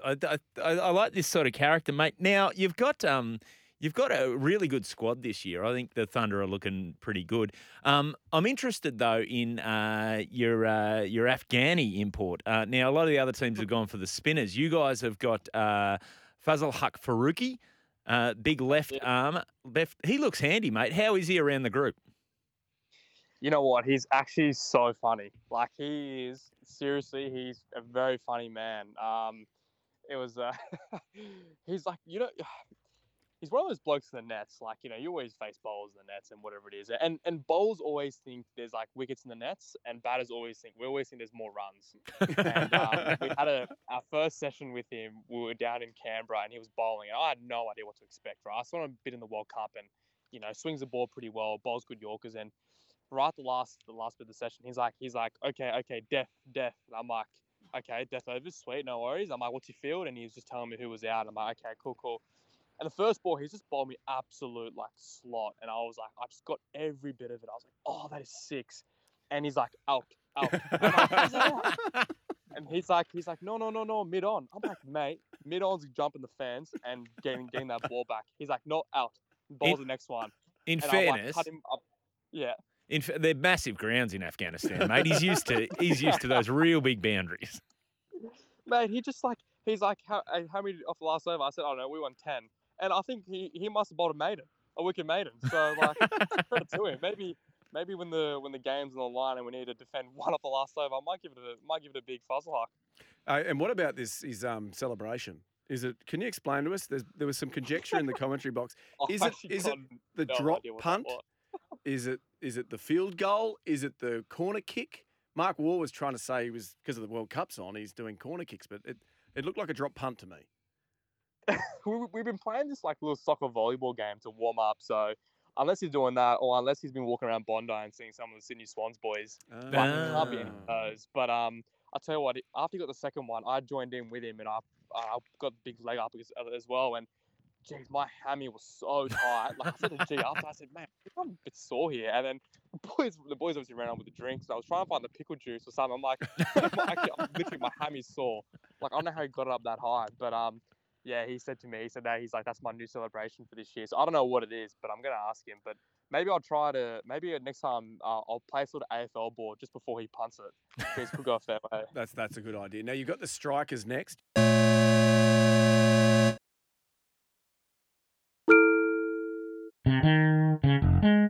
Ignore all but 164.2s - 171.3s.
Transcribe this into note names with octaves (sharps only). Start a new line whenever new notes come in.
A#2 A3 C#5
E4 A4 F6 D7
C3
D#3
C#3
F1
G#3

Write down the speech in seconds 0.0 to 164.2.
I, I, I like this sort of character, mate. Now you've got um, You've got a really good squad this year. I think the Thunder are looking pretty good. Um, I'm interested though in uh, your uh, your Afghani import. Uh, now, a lot of the other teams have gone for the spinners. You guys have got uh, Fazal Haq Faruqi, uh, big left arm. Left, he looks handy, mate. How is he around the group? You know what? He's actually so funny. Like he is seriously, he's a very funny man. Um, it was uh, he's like you know he's one of those blokes in the nets. Like you know, you always face bowlers in the nets and whatever it is, and and bowlers always think there's like wickets in the nets, and batters always think we always think there's more runs. and um, we had a our first session with him. We were down in Canberra, and he was bowling, and I had no idea what to expect. Right, I saw him a bit in the World Cup, and you know, swings the ball pretty well, bowls good Yorkers, and right the last the last bit of the session, he's like he's like okay okay death death. And I'm like okay death over sweet no worries. I'm like what's your field? And he was just telling me who was out. I'm like okay cool cool. And the first ball, he's just bowled me absolute like slot. And I was like, I just got every bit of it. I was like, oh, that is six. And he's like, out, out. and he's like, he's like, no, no, no, no, mid on. I'm like, mate, mid on's jumping the fans and getting getting that ball back. He's like, no, out. Ball the next one. In and fairness, like, yeah. In they're massive grounds in Afghanistan, mate. He's used to he's used to those real big boundaries. Mate, he just like he's like, how, how many off the last over? I said, oh no, we won ten and I think he, he must have bowled a maiden, a wicked maiden. So like credit to him. Maybe maybe when the when the game's on the line and we need to defend one of the last over, I might give it a might give it a big Fazal Haq. Uh, and what about this? Is um celebration? Is it? Can you explain to us? There's, there was some conjecture in the commentary box. Is it? Is it the no drop punt? is it? Is it the field goal? Is it the corner kick? Mark Waugh was trying to say he was because of the World Cup's on. He's doing corner kicks, but it it looked like a drop punt to me. we, we've been playing this like little soccer volleyball game to warm up. So unless he's doing that, or unless he's been walking around Bondi and seeing some of the Sydney Swans boys, like, it can't be any of those. But um, I'll tell you what. After he got the second one, I joined in with him, and I I got the big leg up as, as well. And geez, my hammy was so tight. Like I said to G after, I said, "Man, I'm a bit sore here." And then the boys, the boys obviously ran on with the drinks. And I was trying to find the pickle juice or something. I'm like, actually, I'm literally my hammy's sore. Like I don't know how he got it up that high, but um, yeah, he said to me, he said that he's like, that's my new celebration for this year. So I don't know what it is, but I'm gonna ask him. But maybe I'll try to. Maybe next time uh, I'll play sort of AFL board just before he punts it. Because could go a fair way. That's that's a good idea. Now you've got the strikers next.